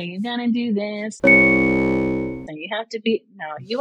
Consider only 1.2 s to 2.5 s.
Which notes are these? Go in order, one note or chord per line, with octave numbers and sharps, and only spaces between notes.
C2 C#5 C#7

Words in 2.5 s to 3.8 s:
and you have to be. No, you